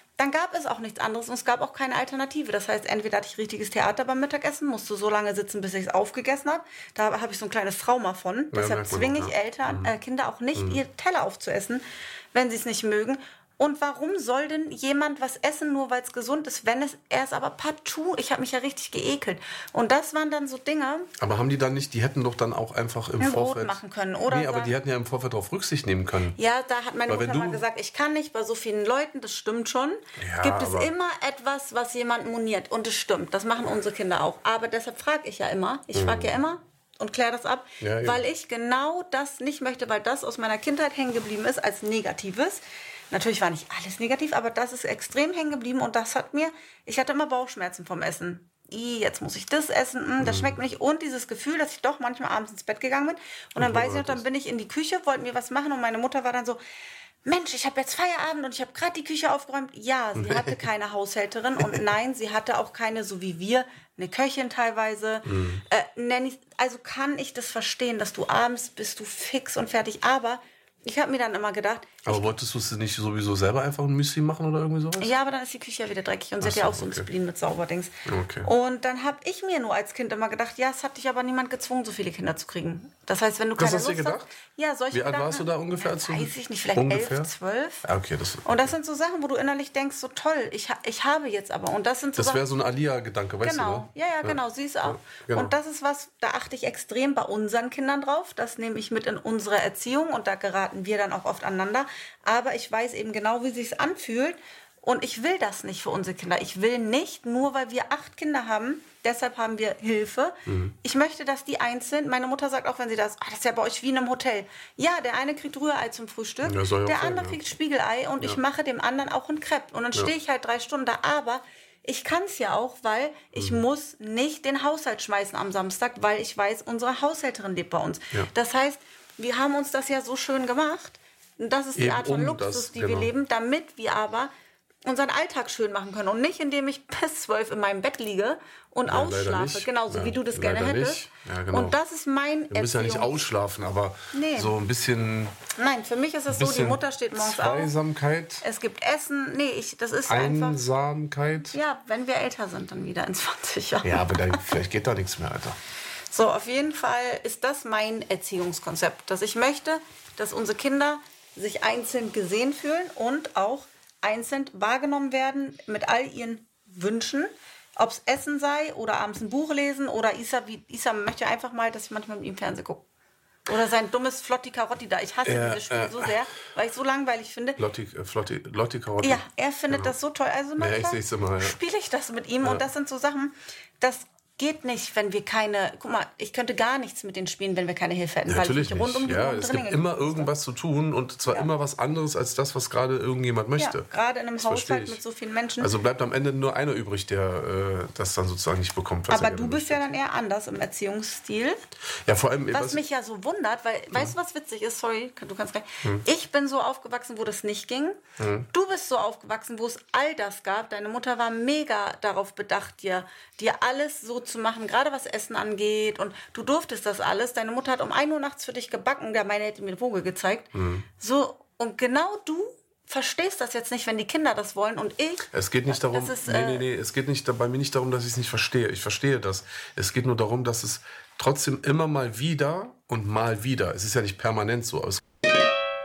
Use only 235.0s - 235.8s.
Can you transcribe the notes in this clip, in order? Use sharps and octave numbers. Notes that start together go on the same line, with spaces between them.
D#5
G5
C#5
E5